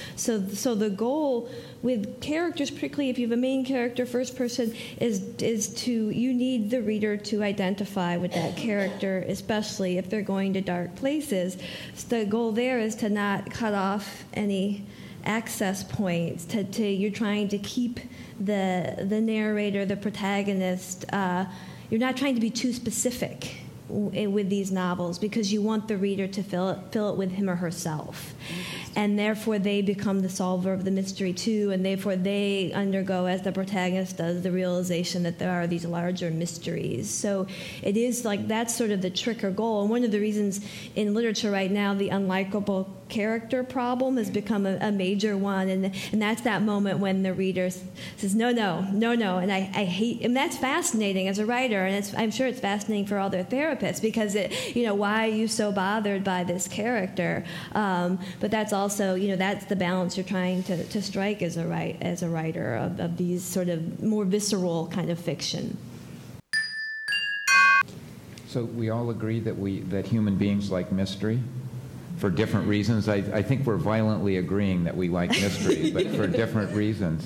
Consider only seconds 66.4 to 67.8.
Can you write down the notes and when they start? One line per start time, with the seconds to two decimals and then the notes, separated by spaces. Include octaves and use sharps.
66.53 A6
67.08 G#6 F7
67.48 C#6 F#6 G6 C7 D#7